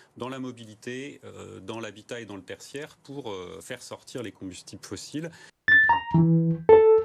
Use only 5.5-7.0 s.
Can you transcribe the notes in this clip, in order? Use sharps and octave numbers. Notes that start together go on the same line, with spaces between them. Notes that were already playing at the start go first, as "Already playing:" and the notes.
A6
A#5
E3
A4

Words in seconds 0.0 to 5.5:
dans la mobilité, euh, dans l'habitat et dans le tertiaire pour euh, faire sortir les combustibles fossiles